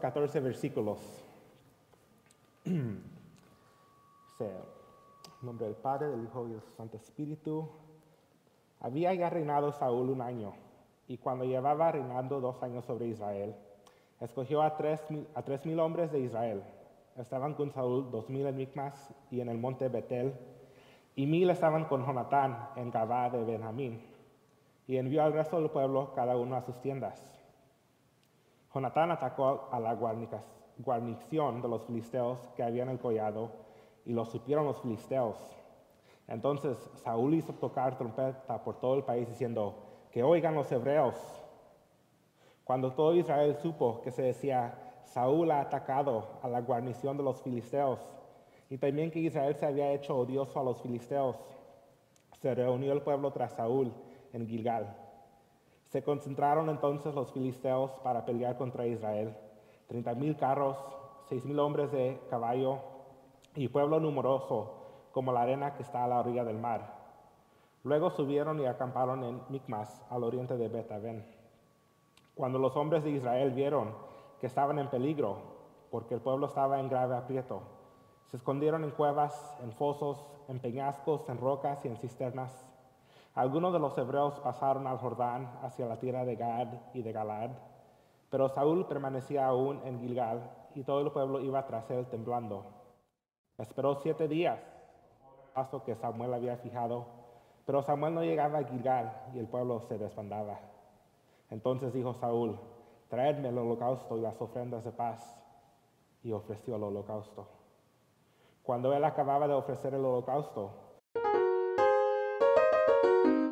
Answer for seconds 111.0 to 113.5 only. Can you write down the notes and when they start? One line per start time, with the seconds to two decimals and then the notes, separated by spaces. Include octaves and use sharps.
111.15 A#4
111.24 G#4
111.34 F#4 A#4
111.78 G#4 C5
112.41 A#4 C#5
112.56 C5 D#5
112.72 C5 D#5
112.88 A#4 C#5
113.03 F#4 A#4
113.24 C4 D#4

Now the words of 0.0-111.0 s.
14 versículos. nombre del Padre, del Hijo y del Santo Espíritu. Había ya reinado Saúl un año, y cuando llevaba reinando dos años sobre Israel, escogió a tres, mil hombres de Israel. Estaban con Saúl dos mil en Micmas y en el monte Betel, y mil estaban con Jonatán en Gabá de Benjamín, y envió al resto del pueblo cada uno a sus tiendas. Jonatán atacó a la guarnición de los filisteos que habían encollado y lo supieron los filisteos. Entonces Saúl hizo tocar trompeta por todo el país diciendo, que oigan los hebreos. Cuando todo Israel supo que se decía, Saúl ha atacado a la guarnición de los filisteos, y también que Israel se había hecho odioso a los filisteos, se reunió el pueblo tras Saúl en Gilgal. Se concentraron entonces los filisteos para pelear contra Israel. Treinta mil carros, seis mil hombres de caballo, y pueblo numeroso como la arena que está a la orilla del mar. Luego subieron y acamparon en Micmas, al oriente de Betaben. Cuando los hombres de Israel vieron que estaban en peligro, porque el pueblo estaba en grave aprieto, se escondieron en cuevas, en fosos, en peñascos, en rocas y en cisternas. Algunos de los hebreos pasaron al Jordán hacia la tierra de Gad y de Galad, pero Saúl permanecía aún en Gilgal y todo el pueblo iba tras él temblando. Esperó siete días, paso que Samuel había fijado, pero Samuel no llegaba a Gilgal y el pueblo se desbandaba. Entonces dijo Saúl, traedme el holocausto y las ofrendas de paz. Y ofreció el holocausto. Cuando él acababa de ofrecer el holocausto,